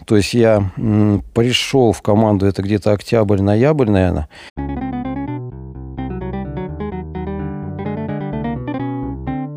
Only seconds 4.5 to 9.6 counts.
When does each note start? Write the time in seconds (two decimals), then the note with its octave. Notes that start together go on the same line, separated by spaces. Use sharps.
4.57 C#2 C#4
4.69 C#4
4.77 B3
4.81 C#2 C4
4.93 B3
5.04 C#2 C4
5.16 C#4
5.28 B2 D4
5.52 C2
5.75 C2
5.97 C2 C4
6.10 F#3
6.21 C2 F#3
6.33 G3
6.45 D3
6.57 F#3
6.69 D#2
6.80 G#3
6.92 D#2 F#3
7.15 D#2 F#3
7.27 G3
7.39 D3
7.63 F#2
7.79 G3
7.85 D3 G#3
7.97 A3
8.08 D3 G#3
8.21 G3
8.33 C2 A3
8.44 A#3
8.56 B2
8.68 D4
8.74 C4
8.79 B2 C#4
9.03 C2
9.27 D3 C4